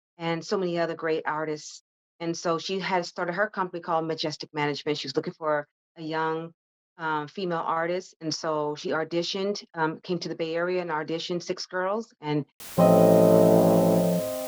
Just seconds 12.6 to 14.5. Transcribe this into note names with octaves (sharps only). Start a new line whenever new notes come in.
A1 A2 F3 C4 D#5 E5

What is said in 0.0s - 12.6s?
and so many other great artists. And so she had started her company called Majestic Management. She was looking for a young um, female artist, and so she auditioned, um, came to the Bay Area and auditioned six girls, and